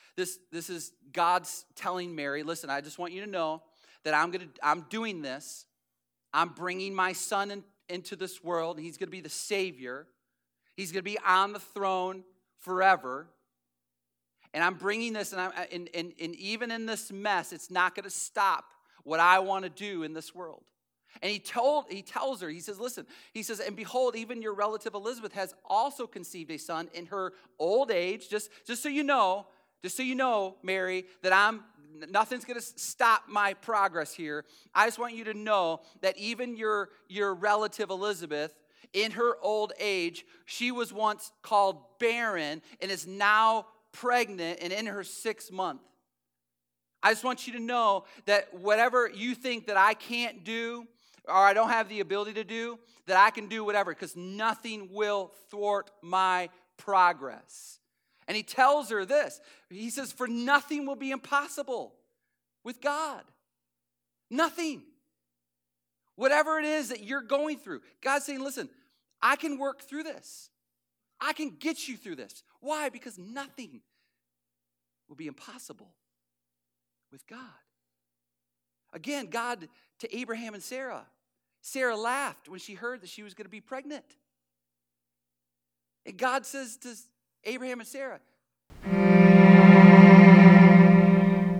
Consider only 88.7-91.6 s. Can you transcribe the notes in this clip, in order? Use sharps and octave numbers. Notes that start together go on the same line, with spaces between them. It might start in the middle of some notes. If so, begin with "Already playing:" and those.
F3 G3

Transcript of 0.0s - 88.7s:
this this is God's telling Mary, "Listen, I just want you to know that I'm going to I'm doing this. I'm bringing my son in, into this world. And he's going to be the savior. He's going to be on the throne forever. And I'm bringing this, and, I'm, and, and, and even in this mess, it's not going to stop what I want to do in this world. And he told, he tells her, he says, listen, he says, and behold, even your relative Elizabeth has also conceived a son in her old age. Just, just so you know, just so you know, Mary, that I'm nothing's going to stop my progress here. I just want you to know that even your, your relative Elizabeth, in her old age, she was once called barren and is now pregnant and in her sixth month. I just want you to know that whatever you think that I can't do or I don't have the ability to do, that I can do whatever because nothing will thwart my progress. And he tells her this He says, For nothing will be impossible with God. Nothing. Whatever it is that you're going through, God's saying, Listen, I can work through this. I can get you through this. Why? Because nothing will be impossible with God. Again, God to Abraham and Sarah. Sarah laughed when she heard that she was going to be pregnant. And God says to Abraham and Sarah,